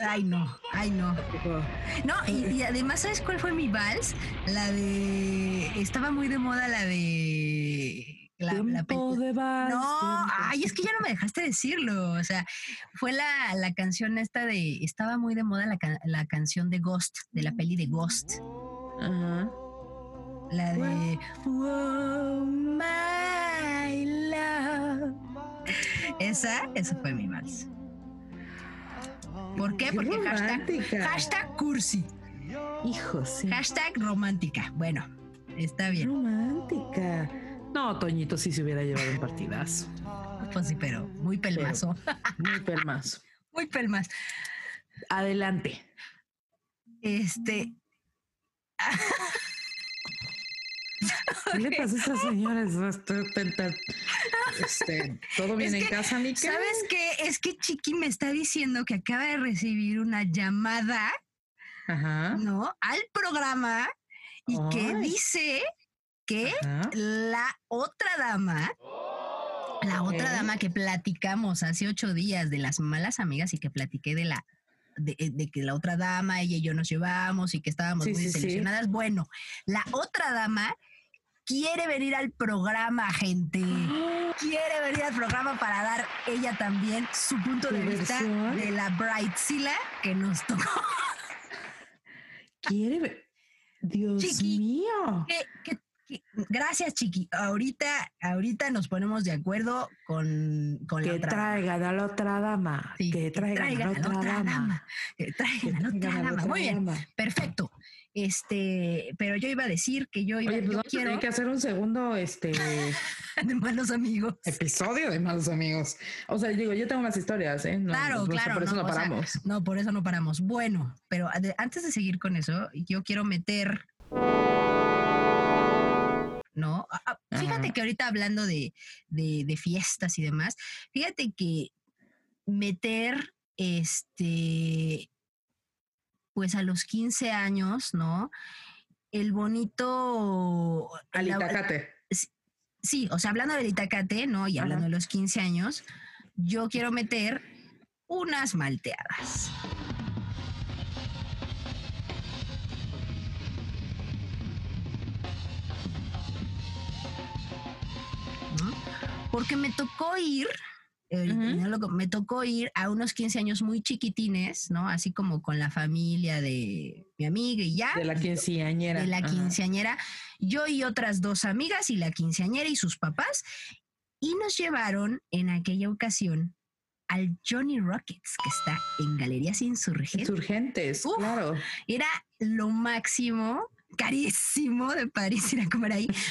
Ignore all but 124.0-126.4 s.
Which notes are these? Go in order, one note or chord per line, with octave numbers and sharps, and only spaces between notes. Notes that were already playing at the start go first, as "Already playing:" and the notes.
E2 G2 B2 D3 A3 B3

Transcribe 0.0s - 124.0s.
Ay, no, ay, no. No, y, y además, ¿sabes cuál fue mi vals? La de. Estaba muy de moda la de. La, la Tiempo pe- de vals, No, tiempo. ay, es que ya no me dejaste decirlo. O sea, fue la, la canción esta de. Estaba muy de moda la, la canción de Ghost, de la peli de Ghost. Ajá. La de. Wow, my love. Esa, esa fue mi vals. ¿Por qué? Qué Porque hashtag, hashtag cursi. Hijo, sí. Hashtag romántica. Bueno, está bien. Romántica. No, Toñito sí se hubiera llevado un partidazo. Pues sí, pero muy pelmazo. Muy pelmazo. Muy pelmazo. Adelante. Este. ¿Qué le pasa a esas señoras? Este, ¿Todo bien Es en casa, Mica? ¿Sabes qué? Es que Chiqui me está diciendo que acaba de recibir una llamada, Ajá. ¿no? Al programa y que dice que Ajá. la otra dama, la otra dama que platicamos hace ocho días de las malas amigas y que platiqué de la de, de que la otra dama, ella y yo nos llevamos y que estábamos Sí, muy sí. Bueno, la otra dama quiere venir al programa, gente. Quiere venir al programa para dar ella también su punto de ¿Qué vista versión? de la Brightzilla que nos tocó. Quiere ver. Dios Chiqui. mío. Gracias, Chiqui. Ahorita, ahorita nos ponemos de acuerdo con, con la Que otra traigan a la otra dama. Sí, que traigan, a la otra, dama. Que traigan a la otra la dama. otra Muy bien, perfecto. Este, pero yo iba a decir que yo iba, Oye, pues yo vamos a quiero tener que hacer un segundo este de malos amigos. episodio de malos amigos. O sea, digo, yo tengo más historias, ¿eh? No, Claro, claro. Por eso no, sea, paramos. no, por eso no paramos. Bueno, pero antes de seguir con eso, yo quiero meter,